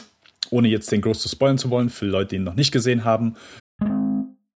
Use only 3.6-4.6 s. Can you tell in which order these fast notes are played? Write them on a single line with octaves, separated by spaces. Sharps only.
G#3 A#3 C4